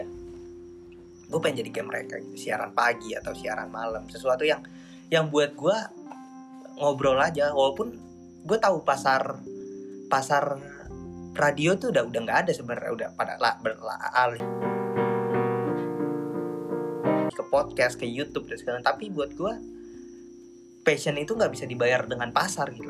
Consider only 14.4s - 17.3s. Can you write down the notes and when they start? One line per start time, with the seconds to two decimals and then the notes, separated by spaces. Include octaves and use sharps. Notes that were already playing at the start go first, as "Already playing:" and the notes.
Already playing: B2 G3 A#3
14.61 B2 G3 A#3
14.96 B2 G3 A#3
15.30 B2 G3 A#3
15.65 D3 F3 A#3
16.00 D3 F3 A#3
16.34 D3 F3 A#3
16.69 D3 F3 A#3
17.04 C3 D#3 G3 C4 D#4